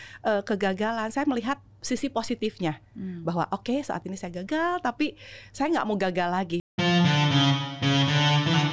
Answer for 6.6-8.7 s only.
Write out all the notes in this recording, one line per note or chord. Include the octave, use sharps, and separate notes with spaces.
F3
D3
C#3
C#3
D3
E3
D3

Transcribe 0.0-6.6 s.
eh, kegagalan, saya melihat sisi positifnya Hmm. bahwa oke saat ini saya gagal tapi saya nggak mau gagal lagi.